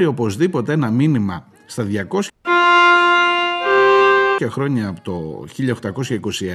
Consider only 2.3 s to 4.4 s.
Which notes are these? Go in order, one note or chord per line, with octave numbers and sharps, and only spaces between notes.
F4 F5
G4 C5